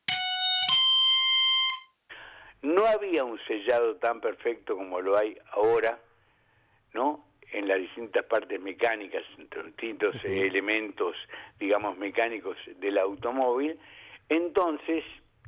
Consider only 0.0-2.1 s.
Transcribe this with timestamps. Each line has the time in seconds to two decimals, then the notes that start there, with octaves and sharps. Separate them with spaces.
0.09 F#5
0.69 C6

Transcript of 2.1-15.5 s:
No había un sellado tan perfecto como lo hay ahora, ¿no? En las distintas partes mecánicas, distintos eh, elementos, digamos, mecánicos del automóvil. Entonces,